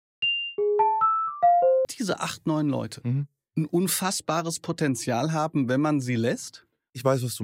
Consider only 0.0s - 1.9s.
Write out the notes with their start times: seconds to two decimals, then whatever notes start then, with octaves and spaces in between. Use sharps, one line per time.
0.22 F7
0.58 G#4
0.79 A5
1.01 E6
1.27 D6
1.43 F5
1.62 C5